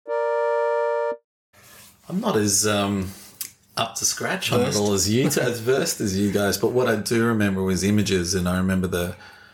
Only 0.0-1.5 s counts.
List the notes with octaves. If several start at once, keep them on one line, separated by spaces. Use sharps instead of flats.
A#4 D5